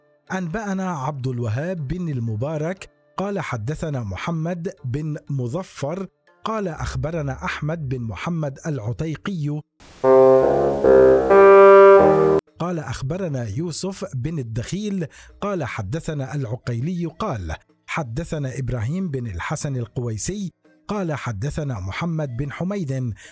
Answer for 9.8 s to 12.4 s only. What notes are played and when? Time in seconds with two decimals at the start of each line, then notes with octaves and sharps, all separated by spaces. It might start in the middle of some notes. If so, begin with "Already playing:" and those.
10.04 C3
10.42 C#2
10.84 C2
11.30 G3
11.99 D#2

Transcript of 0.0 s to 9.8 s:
انبانا عبد الوهاب بن المبارك قال حدثنا محمد بن مظفر قال أخبرنا أحمد بن محمد العتيقي